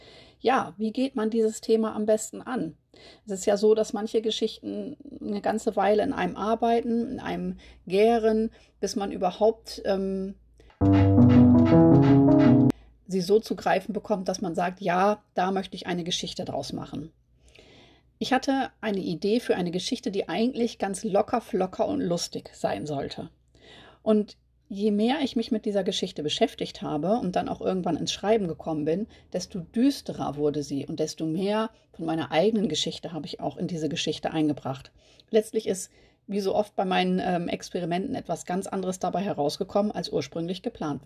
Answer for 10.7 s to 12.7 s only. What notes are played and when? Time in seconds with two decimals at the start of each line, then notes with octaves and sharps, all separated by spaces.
10.81 G2
10.99 G2
11.17 B2
11.36 B2
11.54 E4
11.72 E3
11.91 C#3
12.09 C#3
12.28 D#4
12.45 B2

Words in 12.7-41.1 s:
sie so zu greifen bekommt, dass man sagt, ja, da möchte ich eine Geschichte draus machen. Ich hatte eine Idee für eine Geschichte, die eigentlich ganz locker, flocker und lustig sein sollte. Und je mehr ich mich mit dieser Geschichte beschäftigt habe und dann auch irgendwann ins Schreiben gekommen bin, desto düsterer wurde sie und desto mehr von meiner eigenen Geschichte habe ich auch in diese Geschichte eingebracht. Letztlich ist, wie so oft bei meinen ähm, Experimenten, etwas ganz anderes dabei herausgekommen, als ursprünglich geplant